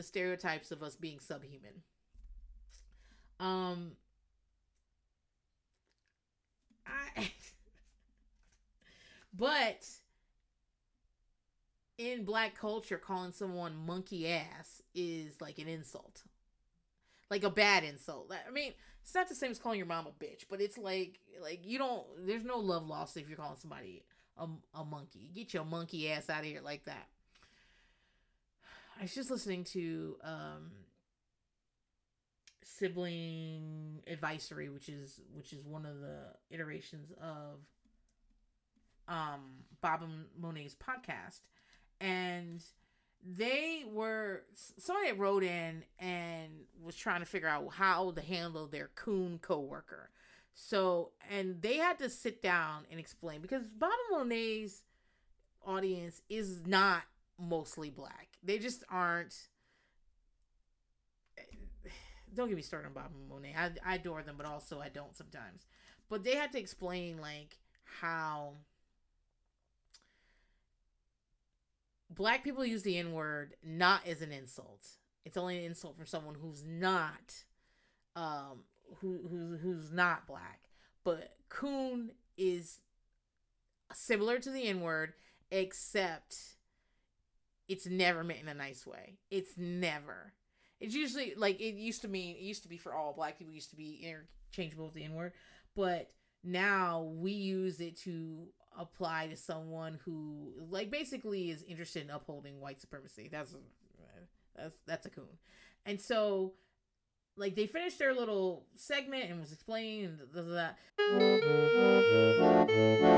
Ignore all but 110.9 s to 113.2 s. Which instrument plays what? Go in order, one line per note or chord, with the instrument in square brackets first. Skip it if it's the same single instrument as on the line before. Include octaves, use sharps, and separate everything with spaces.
[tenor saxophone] G#4
[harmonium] G3 B3
[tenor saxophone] A4
[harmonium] D3 [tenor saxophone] A#4
[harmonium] G3 B3
A2
F3 A3 D4 F#4
[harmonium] A2 [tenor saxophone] A4
[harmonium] F3 A3 D4 F#4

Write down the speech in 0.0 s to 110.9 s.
stereotypes of us being subhuman. Um, I, but in black culture, calling someone monkey ass is like an insult like a bad insult. I mean, it's not the same as calling your mom a bitch, but it's like like you don't. There's no love lost if you're calling somebody a, a monkey. Get your monkey ass out of here like that. I was just listening to um sibling advisory which is which is one of the iterations of um bob and monet's podcast and they were somebody wrote in and was trying to figure out how to handle their coon coworker. So, and they had to sit down and explain because Bob and Monet's audience is not mostly black. They just aren't. Don't get me started on Bob and Monet. I, I adore them, but also I don't sometimes. But they had to explain like how black people use the N word not as an insult. It's only an insult for someone who's not, um, who who's who's not black. But coon is similar to the N word, except it's never meant in a nice way. It's never. It's usually like it used to mean. It used to be for all black people. Used to be interchangeable with the N word, but now we use it to apply to someone who like basically is interested in upholding white supremacy. That's that's that's a coon. And so like they finished their little segment and was explaining that